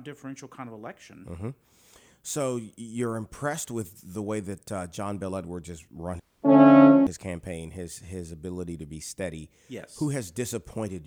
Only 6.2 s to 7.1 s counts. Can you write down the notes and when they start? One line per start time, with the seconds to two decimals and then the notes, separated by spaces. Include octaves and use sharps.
6.45 D3 F3 A3 C#4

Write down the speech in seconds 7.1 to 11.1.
his campaign, his his ability to be steady. Yes. Who has disappointed